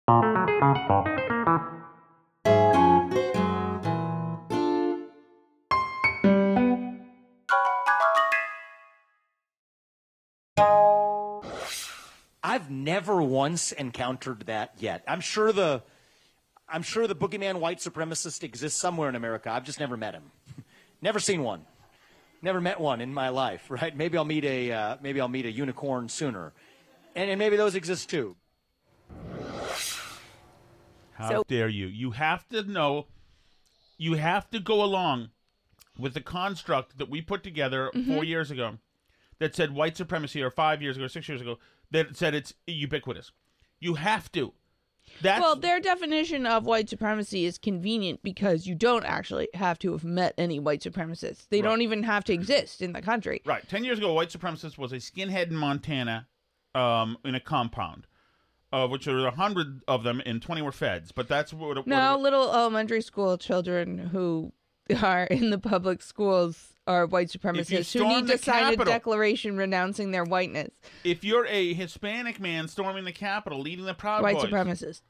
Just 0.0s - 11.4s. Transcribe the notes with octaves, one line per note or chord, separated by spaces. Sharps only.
A#2
A3
F#3
G#4
C#3
F#5
G2
D#4
C5
A#3
E3
G#2 F#3 G#4 E5
F2 F3 C#4 F4 G#5
F#4 C5
F#2 F#3 G#3
A#2 E3
D4 F4 A4
C6
C#7
G3
B3
C#5 G5 B5 C#6 F6 F#6
F#5 B5
G#5 A#5 B5 D6 F#6 G#6
E5 C#6 D6 E6 F6
C#6 D#6 A#6 F#7
G#6 A6 B6 C7 D#7 E7
G#3